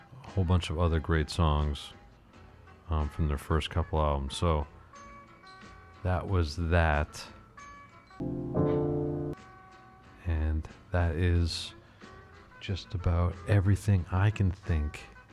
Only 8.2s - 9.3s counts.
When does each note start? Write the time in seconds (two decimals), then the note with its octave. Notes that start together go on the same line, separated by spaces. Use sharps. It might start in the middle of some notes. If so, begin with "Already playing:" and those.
Already playing: D2 C3 F3
8.54 F2 D3 F3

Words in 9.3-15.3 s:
And that is just about everything I can think